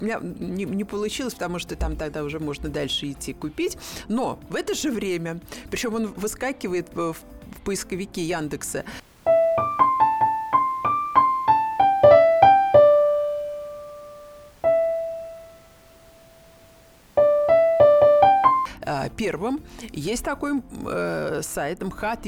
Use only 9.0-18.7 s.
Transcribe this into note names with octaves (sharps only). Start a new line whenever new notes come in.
E5
D6
C6
A5
A5
C6
D6
C6
A5
G5
D5
E5
G5
D5
E5
D5
E5
D5
D5
G5
C6